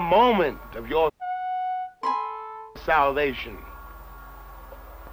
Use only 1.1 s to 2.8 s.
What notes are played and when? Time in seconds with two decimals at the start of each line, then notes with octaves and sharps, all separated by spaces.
1.22 F#5
2.03 A4 G#5 B5 C6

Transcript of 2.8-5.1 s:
salvation.